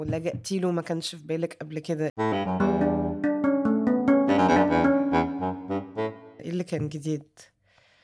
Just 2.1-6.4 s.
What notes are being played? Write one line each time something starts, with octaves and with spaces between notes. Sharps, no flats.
A2
G2
F#2
E2 G3
D4
D4
C#4
A3
B3
C#4
G2 D4
F#2
E2
F#2 D4
E2
C#4
E2
F#2
G2
A2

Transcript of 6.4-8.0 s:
إيه اللي كان جديد؟